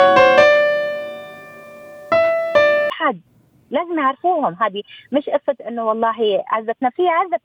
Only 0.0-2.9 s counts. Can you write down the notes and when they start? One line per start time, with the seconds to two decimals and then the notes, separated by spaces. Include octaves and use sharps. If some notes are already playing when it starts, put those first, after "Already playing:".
Already playing: C#5 F#5
0.16 C5
0.38 D5
2.12 E5
2.55 D5